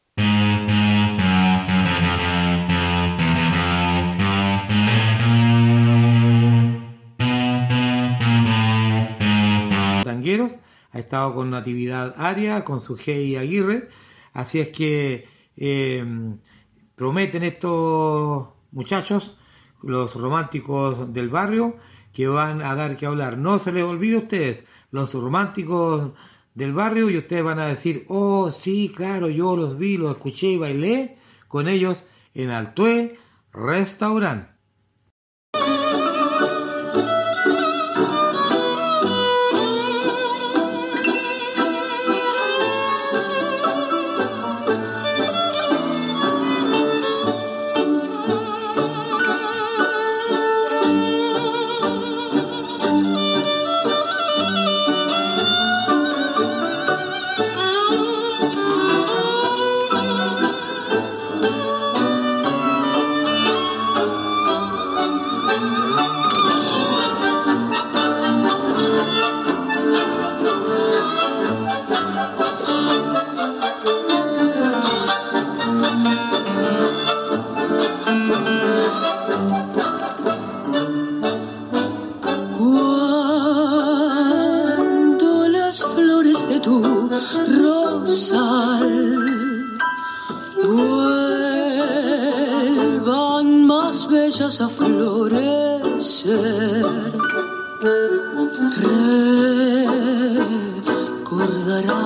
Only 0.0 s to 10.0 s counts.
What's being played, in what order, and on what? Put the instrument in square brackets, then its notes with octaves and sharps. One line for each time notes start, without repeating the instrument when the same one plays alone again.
[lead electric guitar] G#2
G#2
F#2
F#2
F2
F2
F2
F2
E2
E2
F2
G2
G#2
A#2
A2
A#2
B2
B2
A#2
A2
G#2
G2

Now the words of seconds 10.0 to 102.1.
tangueros, ha estado con Natividad Aria, con su Sujei Aguirre, así es que eh, prometen estos muchachos, los románticos del barrio, que van a dar que hablar. No se les olvide a ustedes, los románticos del barrio, y ustedes van a decir, oh, sí, claro, yo los vi, los escuché y bailé con ellos en Altué Restaurant.